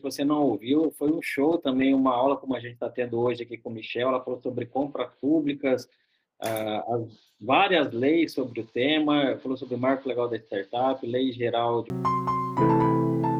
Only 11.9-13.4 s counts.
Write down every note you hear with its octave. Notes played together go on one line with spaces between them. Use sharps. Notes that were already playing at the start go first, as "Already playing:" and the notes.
Already playing: C3 F#3
C6
C6
C3 E3 A3 B5
A5
B5
A5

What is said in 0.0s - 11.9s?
você não ouviu, foi um show também, uma aula como a gente está tendo hoje aqui com o Michel, ela falou sobre compras públicas, uh, várias leis sobre o tema, falou sobre o marco legal da startup, lei geral de